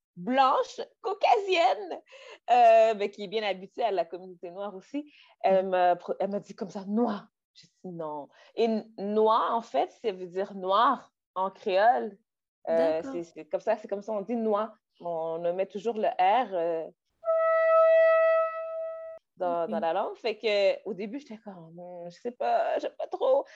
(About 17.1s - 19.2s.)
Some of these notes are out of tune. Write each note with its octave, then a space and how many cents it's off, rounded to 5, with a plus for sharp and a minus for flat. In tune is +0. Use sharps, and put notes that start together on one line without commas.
E5 -25